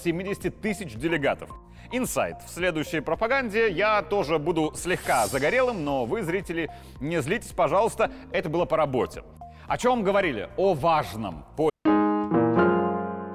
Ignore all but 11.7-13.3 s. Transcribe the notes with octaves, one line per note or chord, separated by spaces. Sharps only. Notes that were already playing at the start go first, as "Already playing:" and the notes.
G#3 D#4
A#2 E3
F#2 F3 G#3 F4 F6